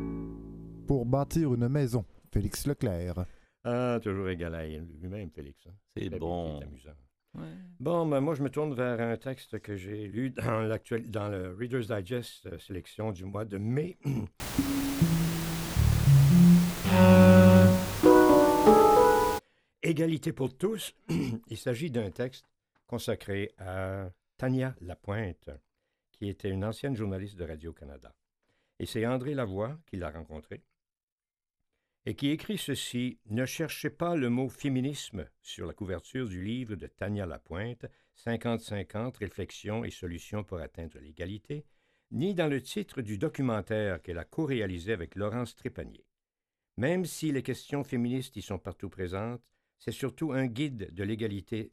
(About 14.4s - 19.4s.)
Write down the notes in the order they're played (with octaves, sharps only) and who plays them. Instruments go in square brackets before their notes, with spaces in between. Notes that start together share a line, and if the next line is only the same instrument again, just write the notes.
[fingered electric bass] C#4
E3
D1
C#3
F3
[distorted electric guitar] G2 [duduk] F#3
[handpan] D#4 F#4 B4
D4
A3 G#4 A4
B4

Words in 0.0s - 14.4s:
Pour bâtir une maison, Félix Leclerc. Ah, toujours égal à lui-même, Félix. Hein. C'est bon. amusant. Bon, ben, moi, je me tourne vers un texte que j'ai lu dans, dans le Reader's Digest euh, sélection du mois de mai.